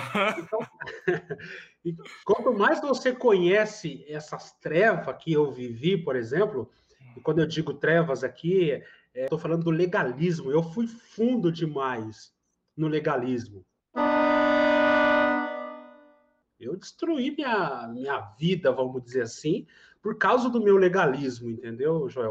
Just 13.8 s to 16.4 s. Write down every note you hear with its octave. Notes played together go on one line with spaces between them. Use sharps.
B3 D4 D#4